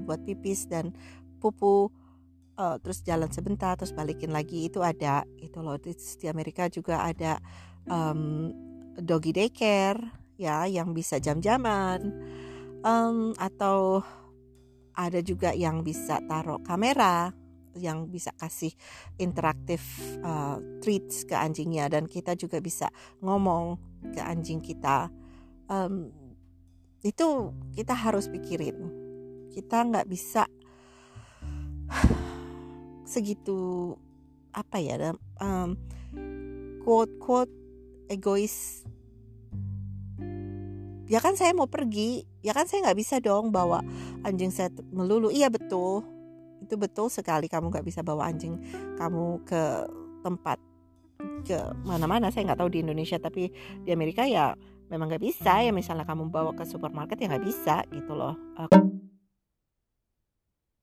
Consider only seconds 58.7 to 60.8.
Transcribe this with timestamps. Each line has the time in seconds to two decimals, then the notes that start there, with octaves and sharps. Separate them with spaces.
58.72 F#3 G3 D#4